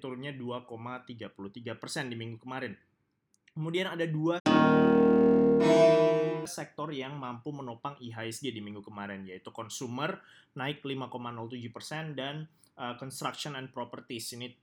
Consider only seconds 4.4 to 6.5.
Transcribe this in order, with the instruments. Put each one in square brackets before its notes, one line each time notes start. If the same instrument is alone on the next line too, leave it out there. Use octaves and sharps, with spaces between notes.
[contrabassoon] D#1 [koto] D#3 [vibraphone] F4 A#4
[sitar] E3 D#4 E4